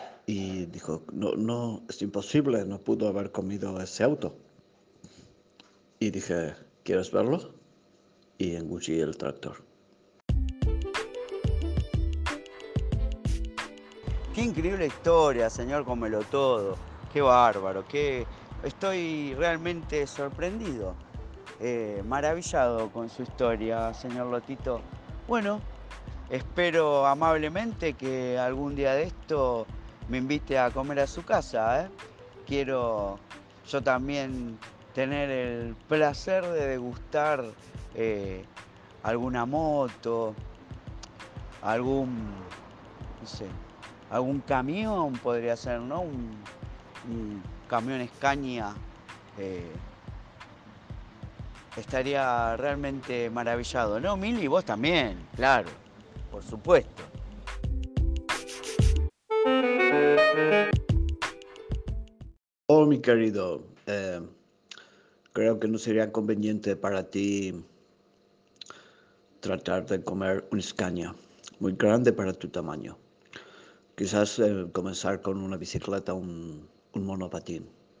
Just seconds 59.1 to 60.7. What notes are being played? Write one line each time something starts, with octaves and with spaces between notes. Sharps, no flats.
A4
C4
B3
F#4
D3
D#5
D#3
G#3